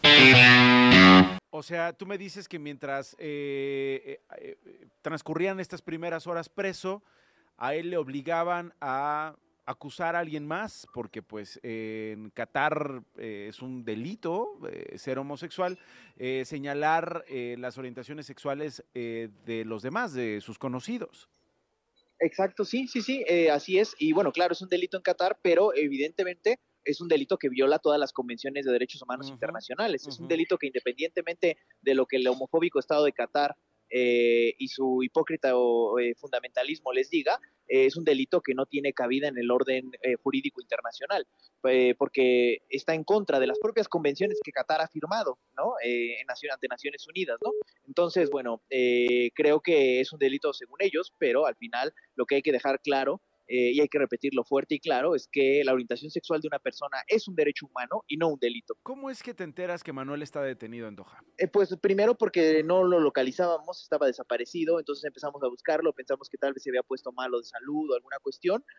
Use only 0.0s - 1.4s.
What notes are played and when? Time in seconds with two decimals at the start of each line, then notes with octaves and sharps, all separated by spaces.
0.05 D3
0.18 C3
0.34 B2
0.92 F#2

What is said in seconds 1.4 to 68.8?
O sea, tú me dices que mientras eh, eh, eh, transcurrían estas primeras horas preso, a él le obligaban a acusar a alguien más, porque pues en Qatar eh, es un delito eh, ser homosexual, eh, señalar las orientaciones sexuales de los demás, de sus conocidos. Exacto, sí, sí, sí, así es. Y bueno, claro, es un delito en Qatar, pero evidentemente es un delito que viola todas las convenciones de derechos humanos internacionales. Es un delito que independientemente de lo que el homofóbico Estado de Qatar y su hipócrita o, fundamentalismo les diga, eh, es un delito que no tiene cabida en el orden eh, jurídico internacional, eh, porque está en contra de las propias convenciones que Qatar ha firmado, ¿no? en ante Naciones Unidas, ¿no? Entonces, bueno, creo que es un delito según ellos, pero al final lo que hay que dejar claro eh, y hay que repetirlo fuerte y claro, es que la orientación sexual de una persona es un derecho humano y no un delito. ¿Cómo es que te enteras que Manuel está detenido en Doha? Eh, pues primero porque no lo localizábamos, estaba desaparecido, entonces empezamos a buscarlo, pensamos que tal vez se había puesto malo de salud o alguna cuestión,